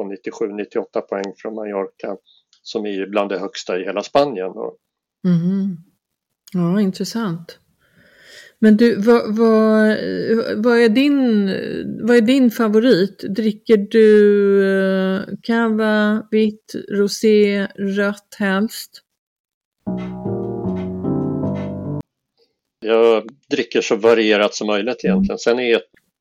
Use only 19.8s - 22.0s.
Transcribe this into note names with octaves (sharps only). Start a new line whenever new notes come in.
B1
A#2 G3 A#3
F#2
D3 G3 C4 E4
G1
D3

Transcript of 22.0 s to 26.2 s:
Jag dricker så varierat som möjligt egentligen. Sen är